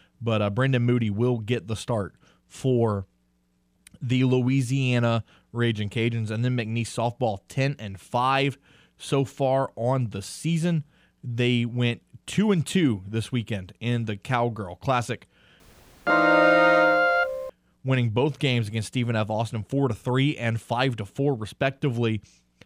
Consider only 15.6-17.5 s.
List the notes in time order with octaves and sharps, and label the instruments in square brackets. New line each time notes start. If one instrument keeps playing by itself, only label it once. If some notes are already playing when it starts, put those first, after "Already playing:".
[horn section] E3 D#4 [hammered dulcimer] C5 D5 [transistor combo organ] F5